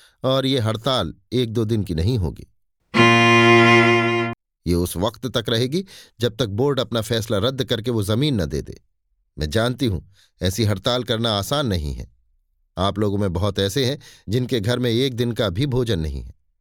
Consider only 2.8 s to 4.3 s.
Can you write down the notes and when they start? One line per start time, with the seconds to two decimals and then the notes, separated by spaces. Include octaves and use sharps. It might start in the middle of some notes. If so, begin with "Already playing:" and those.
2.95 A#2 F4